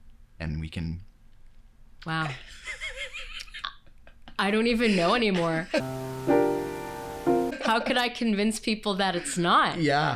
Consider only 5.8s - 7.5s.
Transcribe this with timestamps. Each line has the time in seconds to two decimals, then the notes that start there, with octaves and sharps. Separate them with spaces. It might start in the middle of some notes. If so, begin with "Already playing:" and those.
Already playing: C3
6.27 F3 D4 G4 A#4
7.26 F3 C4 F4 A#4